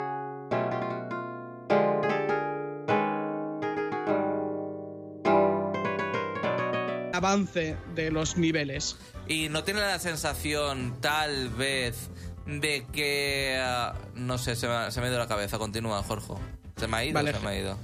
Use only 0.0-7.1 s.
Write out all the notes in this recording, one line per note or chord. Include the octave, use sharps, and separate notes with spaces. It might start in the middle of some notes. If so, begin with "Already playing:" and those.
Already playing: C#3 F#4 G#4
B2 F#3 A3 C#4 F4 G4
F4 G4
F4
F#4
F4
D3 F3 G#3 F4 G4
G#4
G4 A4
G#4 A#4
D#3 G#3 C#4 A4 B4
G#4 A#4
G#4 A#4
F#4 G#4
G#2 D#3 G3
G2 E3 G3 F4 G4
C5
B4 C#5
B4 C#5
A#4 C5
C#5
B2 F#3 B3 D4 C5 D5
C#5 D#5
C#5 D#5
D5 E5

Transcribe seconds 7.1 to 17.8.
avance de los niveles. Y no tiene la sensación, tal vez, de que. ah, no sé, se me, se me ha ido la cabeza. Continúa, Jorge. ¿Se me ha ido? Vale, Se me ha ido.